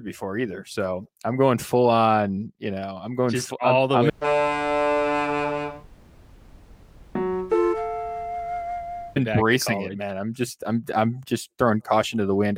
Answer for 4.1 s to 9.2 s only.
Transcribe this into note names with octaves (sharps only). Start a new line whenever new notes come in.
D3 D4
F#3
F4 A4
F5